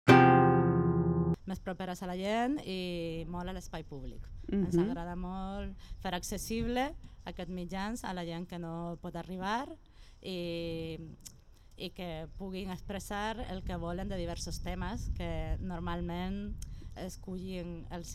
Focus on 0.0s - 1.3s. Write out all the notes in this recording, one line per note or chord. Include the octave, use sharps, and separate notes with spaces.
E2 C3 F3 G4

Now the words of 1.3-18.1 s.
més properes a la gent i molt a l'espai públic. Ens Mhm. agrada molt fer accessible aquests mitjans a la gent que no pot arribar i, i que puguin expressar el que volen de diversos temes que normalment escollin els